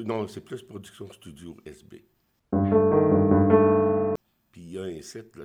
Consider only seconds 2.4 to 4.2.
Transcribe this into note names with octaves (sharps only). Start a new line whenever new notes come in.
G2
A3
D#3
G2
G2
A3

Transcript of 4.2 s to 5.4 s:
Puis il y a un site, là.